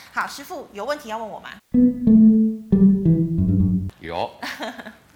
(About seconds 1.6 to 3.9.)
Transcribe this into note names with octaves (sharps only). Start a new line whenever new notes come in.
B3
A3
G3
E3
F#2
G2
F#2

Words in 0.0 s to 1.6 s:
好，师傅有问题要问我吗？